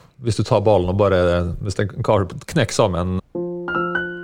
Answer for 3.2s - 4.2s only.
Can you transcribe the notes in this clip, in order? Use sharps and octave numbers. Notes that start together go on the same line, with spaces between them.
F3
F6
F3 E6
F#6